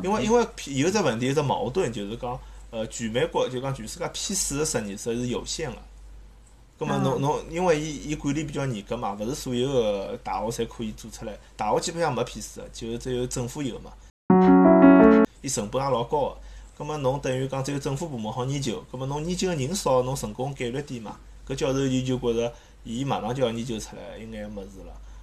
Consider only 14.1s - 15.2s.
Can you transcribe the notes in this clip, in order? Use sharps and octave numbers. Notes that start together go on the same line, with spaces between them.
F#3
C#4
E4
C#4
A3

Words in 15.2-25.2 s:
伊成本也老高个。葛末侬等于讲只有政府部门好研究，葛末侬研究个人少，侬成功概率低嘛。搿教授伊就觉着，伊马上就要研究出来一眼物事了，